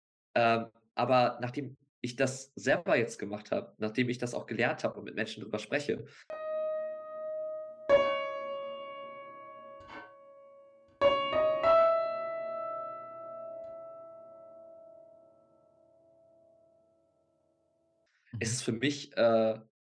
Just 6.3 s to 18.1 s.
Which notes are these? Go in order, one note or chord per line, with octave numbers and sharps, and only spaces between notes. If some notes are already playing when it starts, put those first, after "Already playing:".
Already playing: D#5
C#5
C#5
D#5
E5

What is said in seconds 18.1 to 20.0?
mhm. ist es für mich äh,